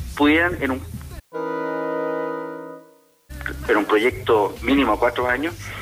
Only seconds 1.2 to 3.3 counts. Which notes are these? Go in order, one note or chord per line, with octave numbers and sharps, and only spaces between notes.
E3 C#4 D#4 A#4 B4 D#5